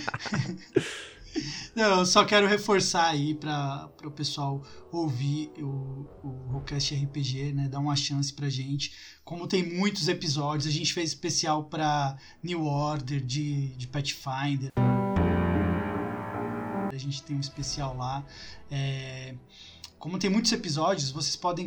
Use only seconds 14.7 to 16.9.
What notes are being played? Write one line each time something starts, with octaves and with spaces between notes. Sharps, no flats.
B2 G3
A#1 F2
G#2
A#1
A#1
G3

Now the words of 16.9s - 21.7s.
a gente tem um especial lá. É, como tem muitos episódios, vocês podem,